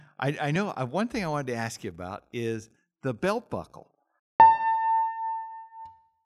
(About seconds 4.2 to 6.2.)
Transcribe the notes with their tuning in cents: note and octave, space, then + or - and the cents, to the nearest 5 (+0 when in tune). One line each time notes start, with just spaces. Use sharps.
A5 +30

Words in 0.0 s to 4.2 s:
I, I know uh, one thing I wanted to ask you about is the belt buckle.